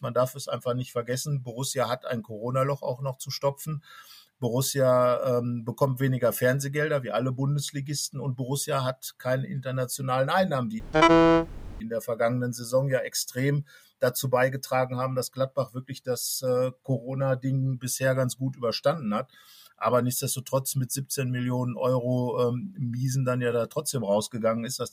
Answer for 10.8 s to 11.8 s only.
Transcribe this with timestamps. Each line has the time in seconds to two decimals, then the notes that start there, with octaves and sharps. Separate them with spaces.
10.94 D#3
11.01 E4
11.09 E3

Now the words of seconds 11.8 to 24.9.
in der vergangenen Saison ja extrem dazu beigetragen haben, dass Gladbach wirklich das äh, Corona-Ding bisher ganz gut überstanden hat. Aber nichtsdestotrotz mit 17 Millionen Euro ähm, Miesen dann ja da trotzdem rausgegangen ist, das